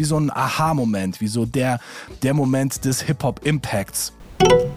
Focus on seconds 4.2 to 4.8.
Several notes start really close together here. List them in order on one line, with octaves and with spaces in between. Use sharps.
F#4 A4 B4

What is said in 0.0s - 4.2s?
so ein Aha-Moment, wie so der, der Moment des Hip-Hop-Impacts.